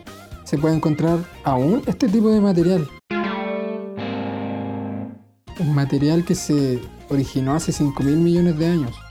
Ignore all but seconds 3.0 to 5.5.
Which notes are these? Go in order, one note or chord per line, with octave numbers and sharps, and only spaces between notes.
G#3 F4
G3 A3
G#2 A#3 C4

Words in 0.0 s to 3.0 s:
se puede encontrar aún este tipo de material.